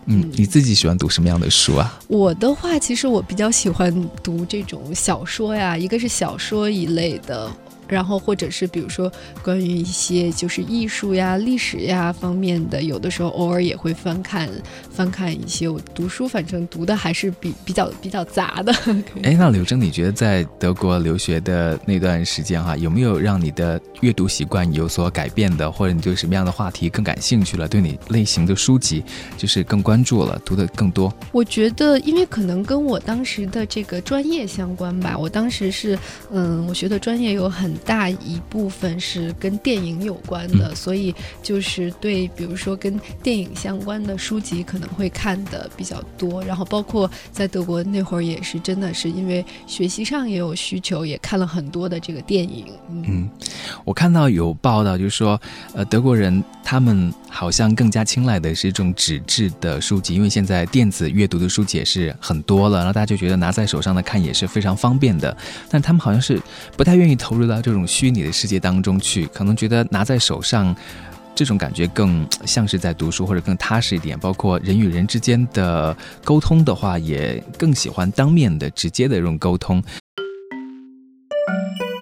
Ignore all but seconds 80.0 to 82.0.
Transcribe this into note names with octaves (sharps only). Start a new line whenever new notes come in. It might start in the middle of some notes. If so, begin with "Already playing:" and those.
G4
C4
D5
F#3 G#3
B4 F#7